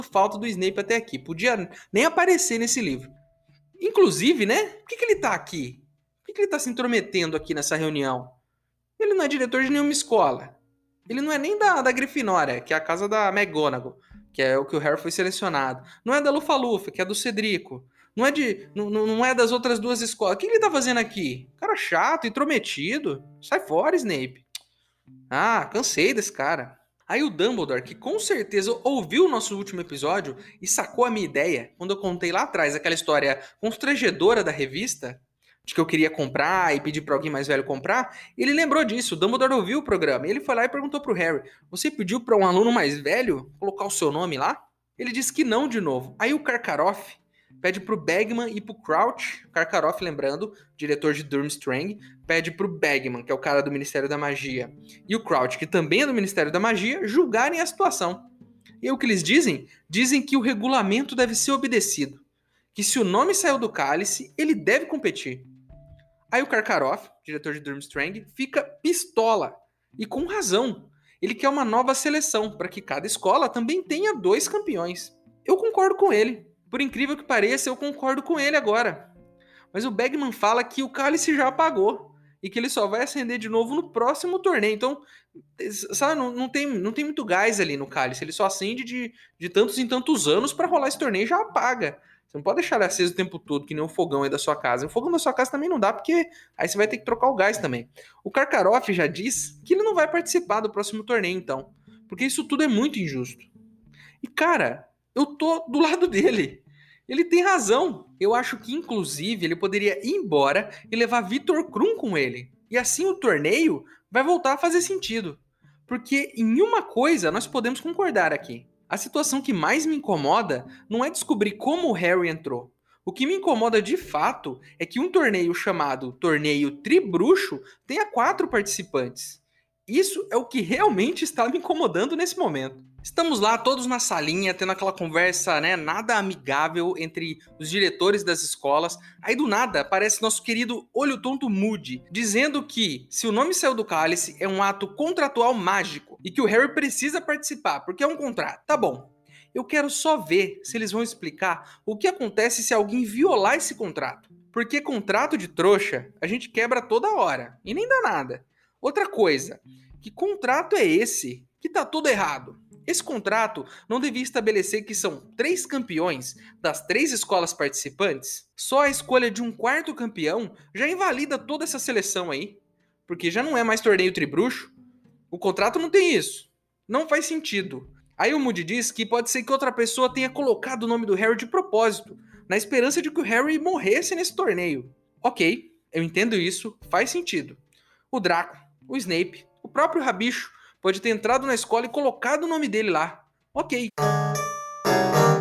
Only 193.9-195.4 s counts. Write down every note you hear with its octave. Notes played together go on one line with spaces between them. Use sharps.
D3 G#3
D5
C2 C#3 F#3 G#4 A5
D3 D#3 G3 A#3 C4 D4